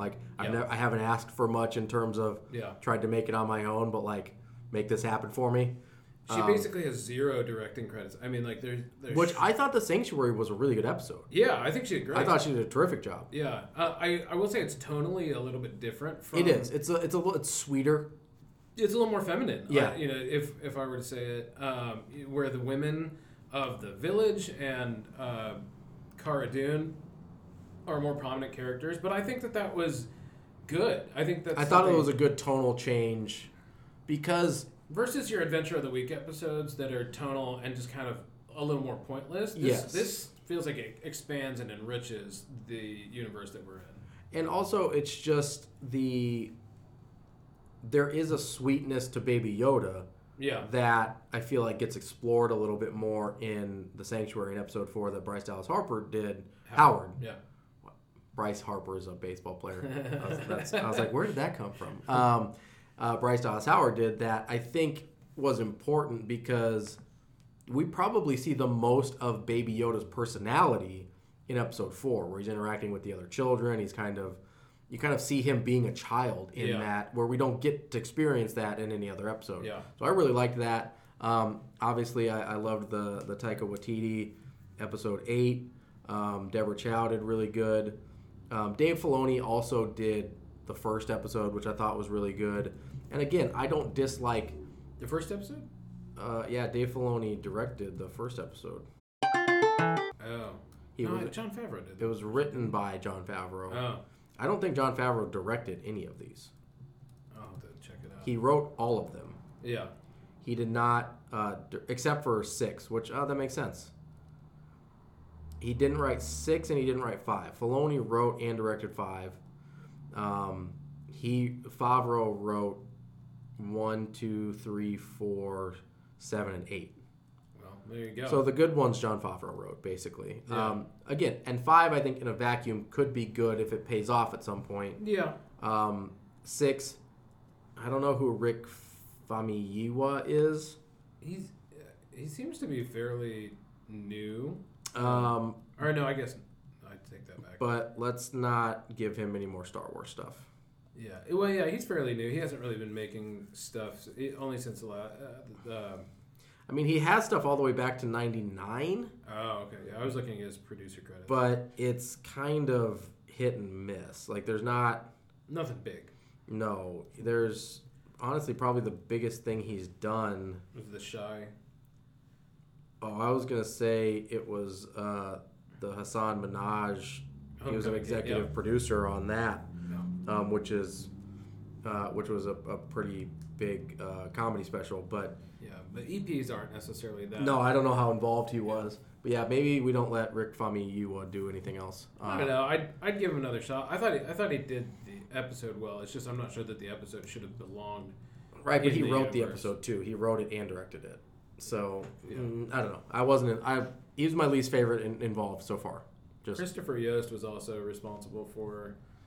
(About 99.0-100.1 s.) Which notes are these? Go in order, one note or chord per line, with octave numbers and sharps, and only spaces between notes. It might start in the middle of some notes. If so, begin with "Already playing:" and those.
G5
F4
F4
A4
E3
G4